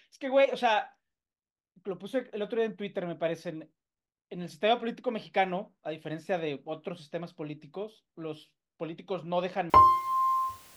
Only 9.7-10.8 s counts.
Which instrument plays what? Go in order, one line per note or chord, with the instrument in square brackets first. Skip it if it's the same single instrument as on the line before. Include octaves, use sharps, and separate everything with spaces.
[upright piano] C6